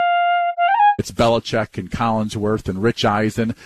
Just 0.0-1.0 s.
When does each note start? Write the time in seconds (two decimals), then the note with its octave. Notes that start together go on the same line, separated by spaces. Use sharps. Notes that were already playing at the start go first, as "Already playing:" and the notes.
Already playing: F5
0.56 F5
0.67 G5
0.74 A#5
0.79 G#5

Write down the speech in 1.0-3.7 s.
it's Belichick and Collinsworth and Rich Eisen.